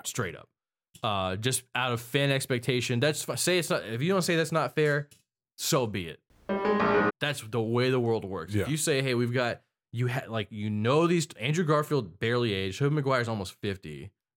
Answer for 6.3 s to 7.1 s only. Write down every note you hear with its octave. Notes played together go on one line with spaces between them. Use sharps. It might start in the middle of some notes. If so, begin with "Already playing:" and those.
G3
G#3
A#1
G#2